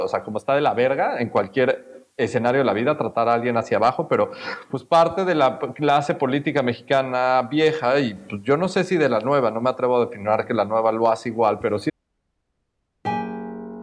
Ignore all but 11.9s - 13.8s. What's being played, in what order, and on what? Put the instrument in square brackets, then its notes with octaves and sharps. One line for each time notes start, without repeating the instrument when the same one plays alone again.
[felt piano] F#1 [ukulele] G4 G#5